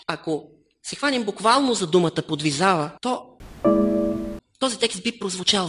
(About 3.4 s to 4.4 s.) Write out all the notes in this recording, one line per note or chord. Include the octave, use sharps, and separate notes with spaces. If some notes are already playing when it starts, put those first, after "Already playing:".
G#3 A#3 E4 D5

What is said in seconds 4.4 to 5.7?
този текст би прозвучал.